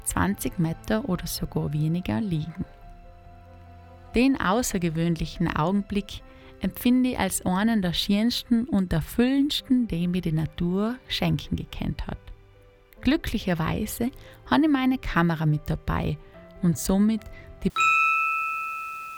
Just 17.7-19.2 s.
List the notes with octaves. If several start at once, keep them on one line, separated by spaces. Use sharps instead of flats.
E6 D#7 E7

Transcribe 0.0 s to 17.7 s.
20 Meter oder sogar weniger liegen. Den außergewöhnlichen Augenblick empfinde ich als einen der schönsten und erfüllendsten, den mir die Natur schenken gekannt hat. Glücklicherweise habe ich meine Kamera mit dabei und somit die